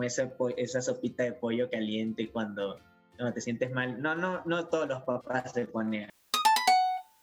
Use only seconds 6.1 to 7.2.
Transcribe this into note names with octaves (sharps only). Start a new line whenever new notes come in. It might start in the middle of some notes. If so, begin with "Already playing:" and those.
D#6
A5
B5
F#5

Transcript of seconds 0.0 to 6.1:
esa, esa sopita de pollo caliente cuando no, te sientes mal. No, no, no todos los papás se ponen